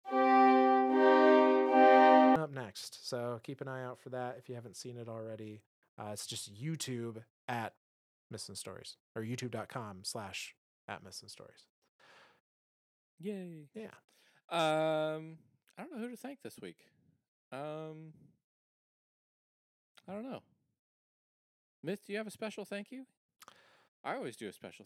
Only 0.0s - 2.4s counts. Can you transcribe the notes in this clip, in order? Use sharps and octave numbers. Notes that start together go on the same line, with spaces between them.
C4 G4
C4 D#4 G4
C4 D#4 G4